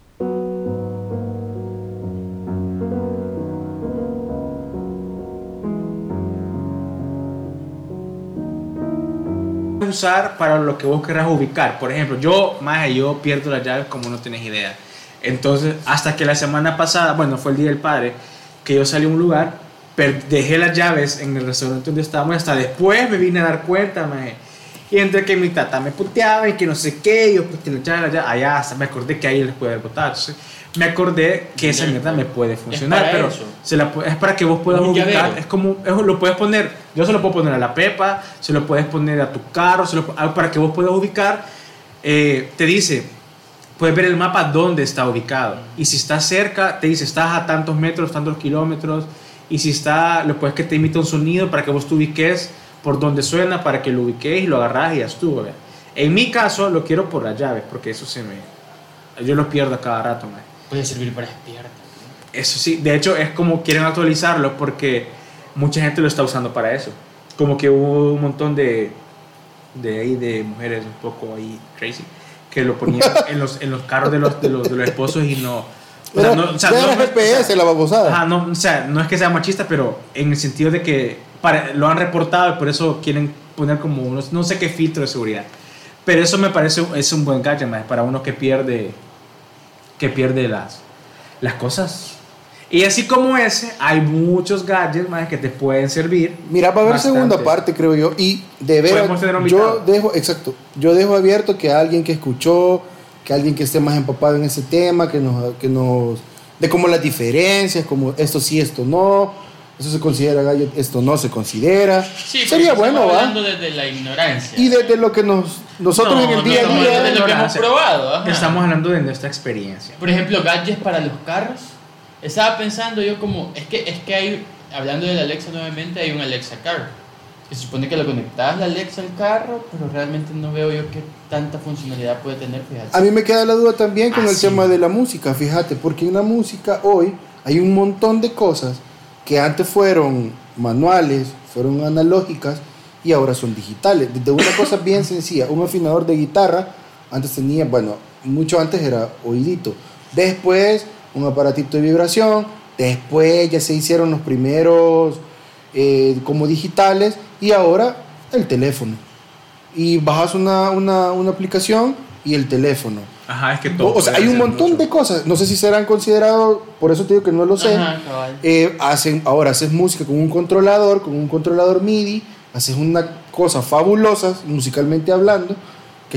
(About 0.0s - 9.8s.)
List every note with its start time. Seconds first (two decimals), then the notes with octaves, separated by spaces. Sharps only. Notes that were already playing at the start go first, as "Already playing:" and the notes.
0.20 F#3 B3
0.65 G#2 B3
1.10 G#2 A#3
1.55 F#3
2.02 F#2
2.47 F#2
2.81 A#3
2.91 F#3 B3
3.37 D#3
3.82 C#2 A#3
3.89 B3
3.97 A#3
4.28 C#2
4.73 C#2 F#3
5.19 F#3
5.63 E3 G#3
6.09 F#2
6.54 C#3
6.99 C#3
7.45 D#3
7.90 F#3
8.36 D#2 D#4
8.76 D#4
8.81 D#2 E4
9.26 F#2 E4